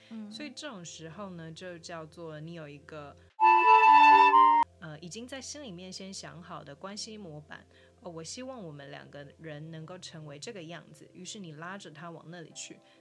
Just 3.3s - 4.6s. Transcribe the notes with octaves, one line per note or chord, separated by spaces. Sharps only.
F4 A5 B5
A4
D4
G4
D4 A#5 C6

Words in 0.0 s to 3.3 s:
嗯，所以这种时候呢，就叫做你有一个